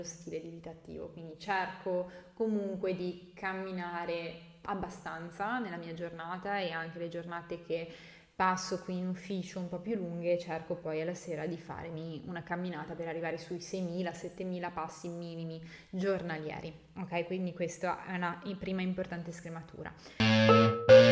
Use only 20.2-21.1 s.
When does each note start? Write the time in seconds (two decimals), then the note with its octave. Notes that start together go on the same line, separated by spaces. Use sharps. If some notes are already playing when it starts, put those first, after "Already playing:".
Already playing: A2
20.49 A#4
20.89 A#2 C5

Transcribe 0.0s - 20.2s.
stile di vita attivo, quindi cerco comunque di camminare abbastanza nella mia giornata e anche le giornate che passo qui in ufficio un po' più lunghe, cerco poi alla sera di farmi una camminata per arrivare sui 6.000-7.000 passi minimi giornalieri. Ok, quindi questa è una prima importante scrematura.